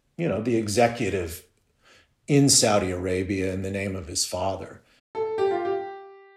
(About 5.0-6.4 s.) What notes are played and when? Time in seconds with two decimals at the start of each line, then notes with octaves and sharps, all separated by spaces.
5.15 A4
5.38 G4
5.51 F4
5.65 G4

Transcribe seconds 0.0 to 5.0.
you know, the executive in Saudi Arabia in the name of his father